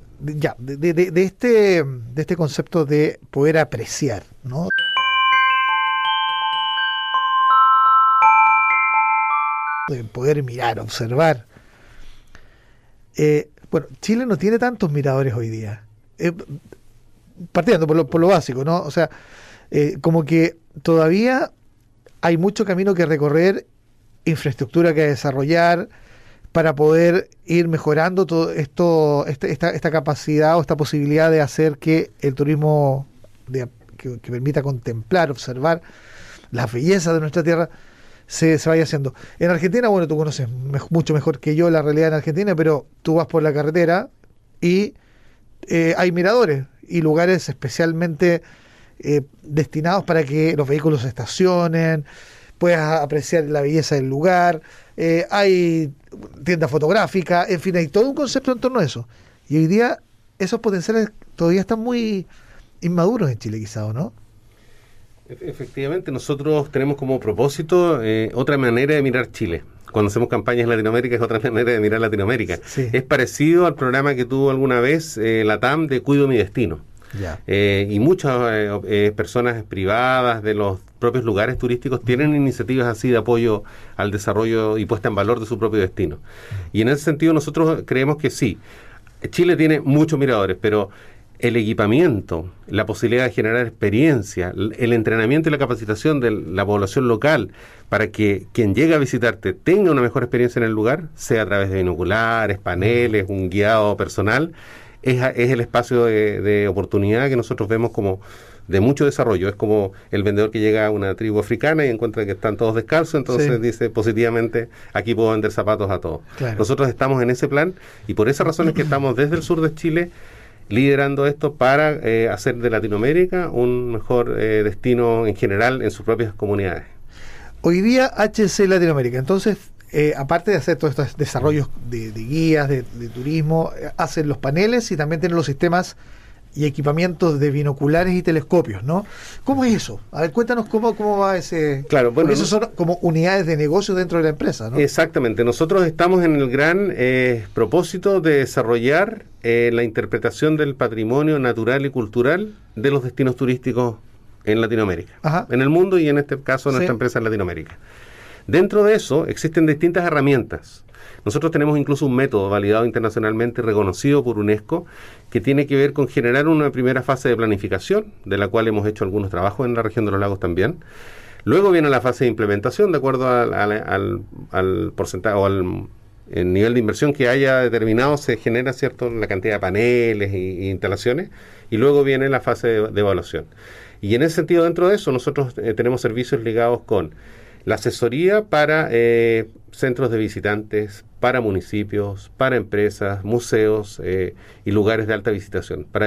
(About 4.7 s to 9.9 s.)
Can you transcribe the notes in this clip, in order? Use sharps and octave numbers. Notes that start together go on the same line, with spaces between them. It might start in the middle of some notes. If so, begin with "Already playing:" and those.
Already playing: G6
F#7
C6 D7
G6 C7
E7
A5 F#7
F#7
A5 G7
F#7
A5
F#7
G6
C6
E6
E6
A5 D7
D7
A5
C7
A5
D6
F#6